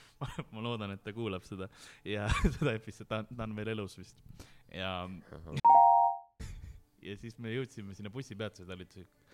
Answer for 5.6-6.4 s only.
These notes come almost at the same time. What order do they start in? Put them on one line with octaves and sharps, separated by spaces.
A#5 G5 F5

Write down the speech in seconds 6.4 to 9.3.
ja siis me jõudsime sinna bussipeatusele, ta oli,